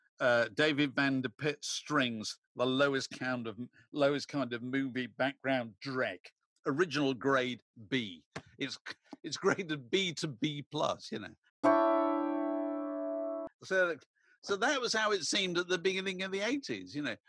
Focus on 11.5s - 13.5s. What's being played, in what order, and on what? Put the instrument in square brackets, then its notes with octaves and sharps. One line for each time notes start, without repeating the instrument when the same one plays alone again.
[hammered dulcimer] D4 E4 C#5 G5